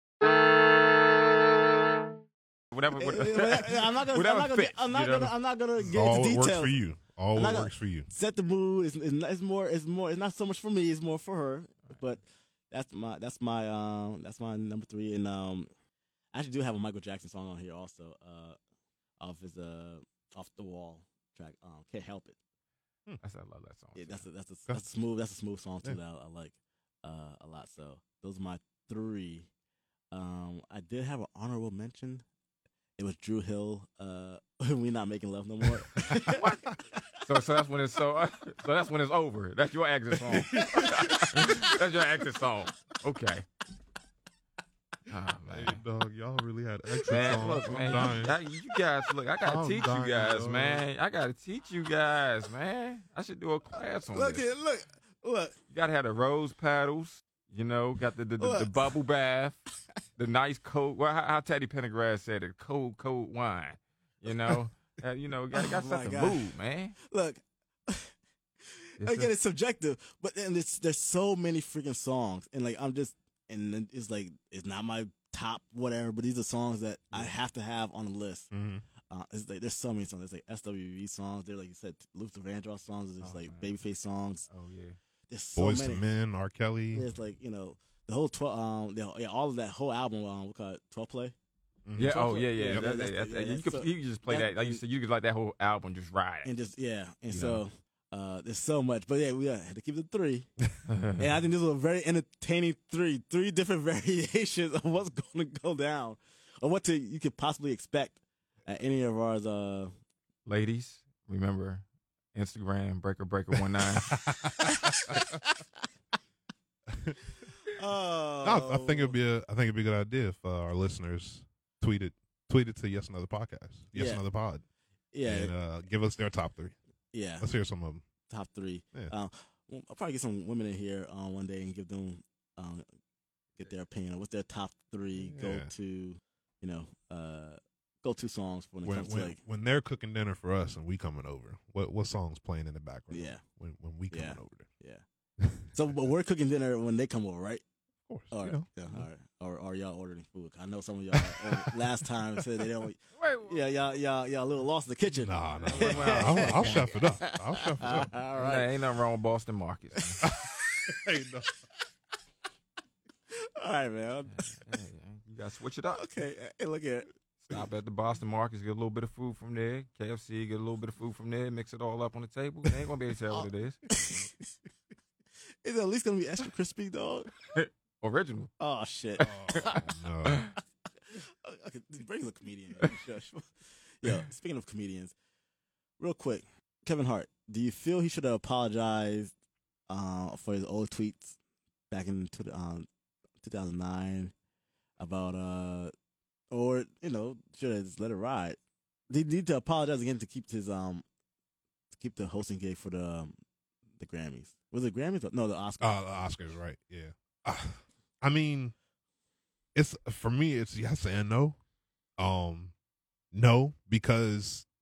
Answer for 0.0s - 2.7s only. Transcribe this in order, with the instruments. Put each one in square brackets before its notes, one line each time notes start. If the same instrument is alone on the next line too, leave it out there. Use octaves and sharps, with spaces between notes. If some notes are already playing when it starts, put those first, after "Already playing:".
[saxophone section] D#3 A3 A4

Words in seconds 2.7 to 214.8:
Whatever. Whatever. I'm not gonna. I'm not gonna. fits, I'm not you know? gonna. I'm not gonna get into it works details. for you. All I'm it not gonna- works for you. Set the mood. It's, it's, it's more. It's more. It's not so much for me. It's more for her. But that's my. That's my. Um. That's my number three. And um, I actually do have a Michael Jackson song on here also. Uh, off his uh, off the wall track. Um, can't help it. That's I love that song. Yeah, too. that's a, that's a, that's a smooth. That's a smooth song too Yeah. that I, I like uh, a lot. So those are my three. Um, I did have an honorable mention. It was Dru Hill. Uh, we not making love no more. So, so that's when it's so. So that's when it's over. That's your exit song. that's your exit song. Okay. Ah Hey, man. dog, y'all really had extra Man, songs. look, I'm man, dying. you, you guys, look, I gotta I'm teach dying, you guys, dog. man. I gotta teach you guys, man. I should do a class on look this. here, look, look. You gotta have the rose paddles, you know, got the the, the, the bubble bath, the nice cold. Well, how, how Teddy Pendergrass said it, cold, cold wine. You know, Uh, you know, got got Oh, set my the God. mood, man. Look, It's again, a- it's subjective, but then it's, there's so many freaking songs, and like I'm just, and it's like it's not my top whatever, but these are songs that I have to have on the list. Mhm. Uh, it's like there's so many songs. There's like SWV songs. There, like you said, Luther Vandross songs. There's Oh, like man. Babyface songs. oh yeah. There's so Boys many. to Men, R. Kelly. It's like you know the whole twelve. Um, the, yeah, all of that whole album. Um, we call it twelve play. Mhm. Yeah. So- Oh yeah. Yeah. yeah, That- that's- that- yeah, you yeah, could so- you could just play that- that. Like you said, you could like that whole album just ride. and just yeah, and You so uh, there's so much. But yeah, we uh, had to keep it three, and I think this was a very entertaining three, three different variations of what's going to go down, or what to you could possibly expect at any of ours. Uh, Ladies, remember Instagram breaker breaker one nine. oh, No, I think it'd be a, I think it'd be a good idea if uh, our listeners tweeted tweeted to Yes Another Podcast, Yes Yeah. Another Pod, yeah, and uh, give us their top three. yeah, Let's hear some of them. top three. Yeah. Um, I'll probably get some women in here um, one day and give them um, get their opinion on what's their top three Yeah. go to, you know, uh, go to songs when it When comes to like when they're cooking dinner for us and we coming over, what what songs playing in the background? Yeah. when when we coming Yeah. over there. yeah. So, but we're cooking dinner when they come over, right? Of course, All you right, know. yeah, all right. Or are y'all ordering food? I know some of y'all last time said they don't. Wait, Yeah, y'all, y'all, y'all a little lost in the kitchen. Nah, nah, nah. I'll, I'll chef it up. I'll chef it up. all Nah, ain't nothing wrong with Boston Markets. Hey, no. all right, man. Yeah, yeah, you gotta switch it up. Okay, hey, look at Stop at the Boston Markets, get a little bit of food from there. KFC, get a little bit of food from there. Mix it all up on the table. They ain't gonna be able to tell what it is. Is it at least gonna be extra crispy, dog? Original. Oh shit. Oh, no. okay, Brady's a comedian. yo. Shush. Yo, speaking of comedians, real quick, Kevin Hart, do you feel he should have apologized uh, for his old tweets back in two, um, 2009 about, uh, or you know, should have just let it ride? He need to apologize again to keep his um, to keep the hosting gig for the um, the Grammys? Was it Grammys? No, the Oscars. Uh, the Oscars, right? Yeah. Uh, I mean, it's for me. It's yes and no. Um, no because